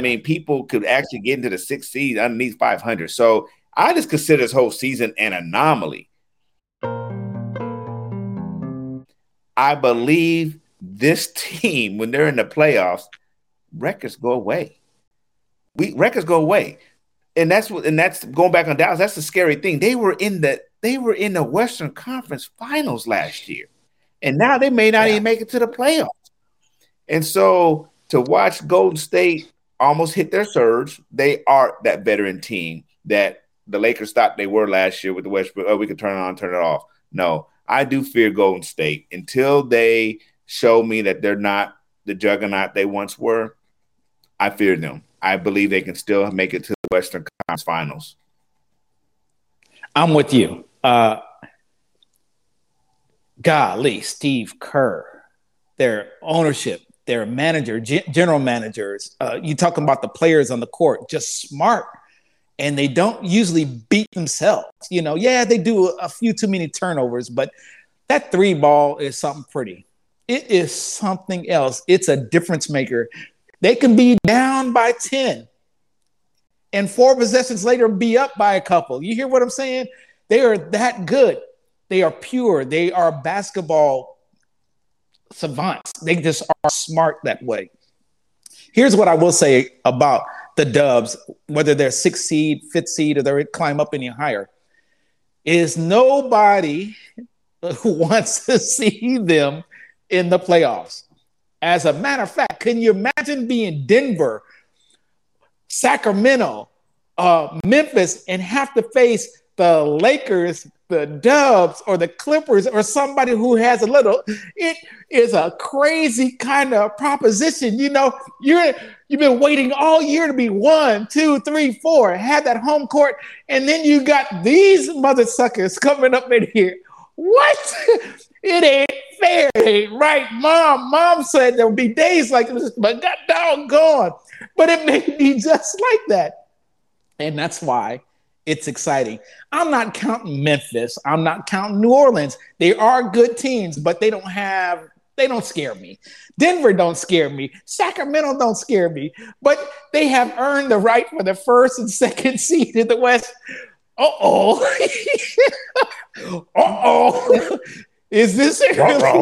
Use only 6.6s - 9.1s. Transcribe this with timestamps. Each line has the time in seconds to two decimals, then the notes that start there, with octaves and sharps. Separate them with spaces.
6.83 A#2 A#4 C5
7.10 G3
7.34 A#2
7.56 C5
7.60 A#3 A4 B4
7.87 A#2
8.12 G3
8.37 E2
8.62 C3